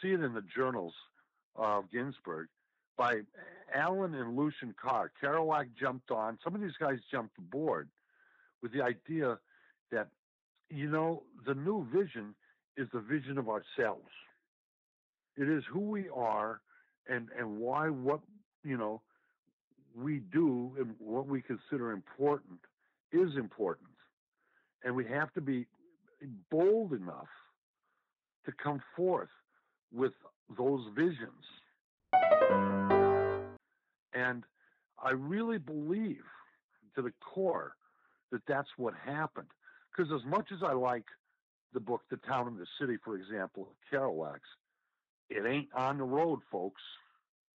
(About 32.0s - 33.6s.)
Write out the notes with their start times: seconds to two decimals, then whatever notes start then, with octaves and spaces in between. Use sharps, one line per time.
32.13 F#5
32.22 E5
32.31 D#5
32.41 C5
32.49 G2 B4
32.70 G2
32.90 G1 G4